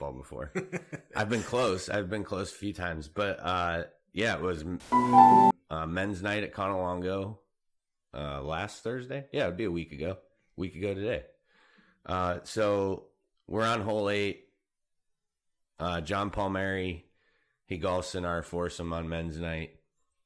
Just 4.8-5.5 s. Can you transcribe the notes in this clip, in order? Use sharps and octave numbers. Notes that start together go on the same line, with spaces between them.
B2 B5
G5
A5
G3